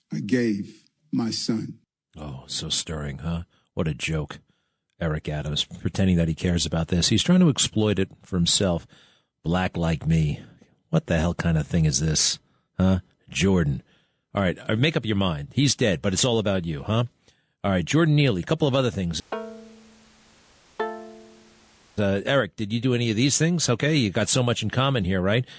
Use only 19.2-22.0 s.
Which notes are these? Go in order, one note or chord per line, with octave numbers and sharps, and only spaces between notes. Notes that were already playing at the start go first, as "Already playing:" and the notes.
A3 A#4
A3 F4 A4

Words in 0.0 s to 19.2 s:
I gave my son. Oh, so stirring, huh? What a joke. Eric Adams pretending that he cares about this. He's trying to exploit it for himself. Black like me. What the hell kind of thing is this? Huh? Jordan. All right, uh, make up your mind. He's dead, but it's all about you, huh? All right, Jordan Neely, a couple of other things.